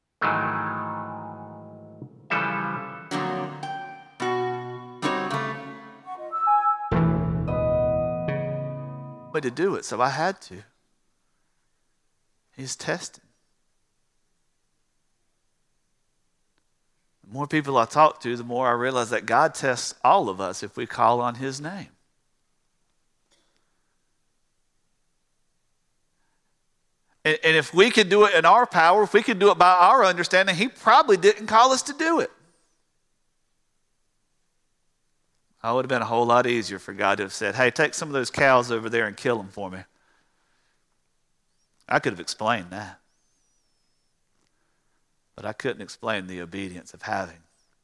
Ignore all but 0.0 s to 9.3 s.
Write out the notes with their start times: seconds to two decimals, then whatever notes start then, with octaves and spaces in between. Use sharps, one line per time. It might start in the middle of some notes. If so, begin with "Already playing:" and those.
0.21 G#2 D#3 E3 F#3 G#3 A3
2.30 C#3 E3 F3 G3 A4 E5
3.11 F2 A#2 D3 F#3
3.63 G5
4.20 B2 F#4
5.02 G3 C4 D#4 F#4 B4 C#5
5.30 C#3 A3
6.04 F#5 C#6
6.17 F4 D#5
6.32 E6
6.47 G#5
6.91 E1 D2 A2 E3
7.47 B3 D#5
8.28 C#3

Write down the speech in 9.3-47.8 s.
me to do it, so I had to. He's tested. The more people I talk to, the more I realize that God tests all of us if we call on his name. And, and if we could do it in our power, if we could do it by our understanding, He probably didn't call us to do it. I would have been a whole lot easier for God to have said, Hey, take some of those cows over there and kill them for me. I could have explained that. But I couldn't explain the obedience of having